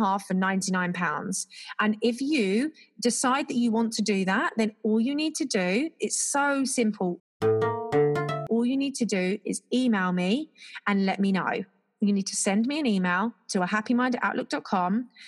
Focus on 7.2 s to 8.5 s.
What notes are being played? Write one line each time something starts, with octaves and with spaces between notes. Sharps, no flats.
A2
A#3
D3
F4
E5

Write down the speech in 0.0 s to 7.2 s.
half for 99 pounds. And if you decide that you want to do that, then all you need to do, it's so simple.